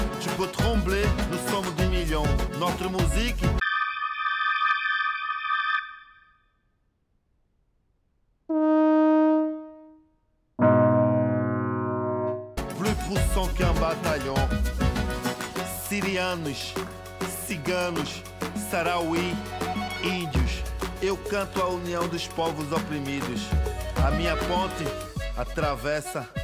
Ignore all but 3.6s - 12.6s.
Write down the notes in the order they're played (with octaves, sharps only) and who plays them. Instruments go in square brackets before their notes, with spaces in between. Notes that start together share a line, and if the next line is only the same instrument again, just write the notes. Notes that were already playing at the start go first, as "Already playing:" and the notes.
[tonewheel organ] D6 D#6 G6 A6
[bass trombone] D#4
[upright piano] G#2 B2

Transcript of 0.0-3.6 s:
Tu peux trembler, nous sommes des millions. Notre musique,